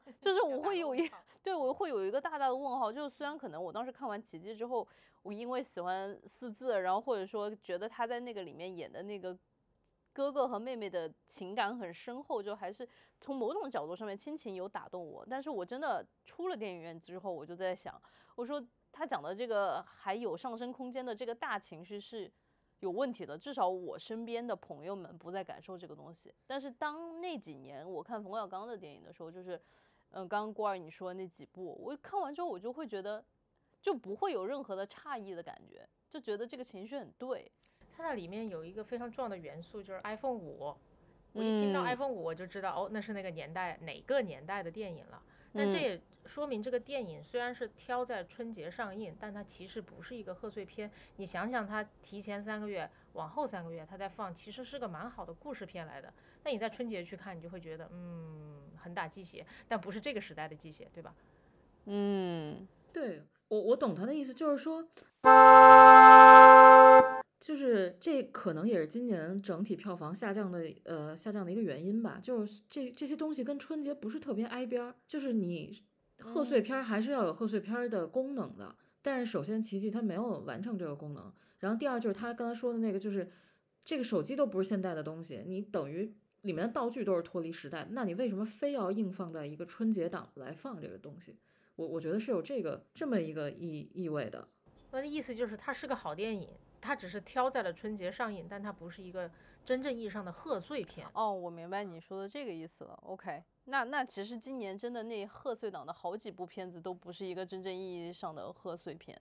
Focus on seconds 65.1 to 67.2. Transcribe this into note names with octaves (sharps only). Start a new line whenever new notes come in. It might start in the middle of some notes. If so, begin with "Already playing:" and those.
C4 A4 C5